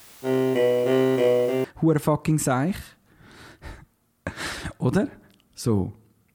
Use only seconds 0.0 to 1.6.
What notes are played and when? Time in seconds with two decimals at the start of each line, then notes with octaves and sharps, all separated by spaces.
0.23 C3
0.54 B2
0.86 C3
1.17 B2
1.48 C3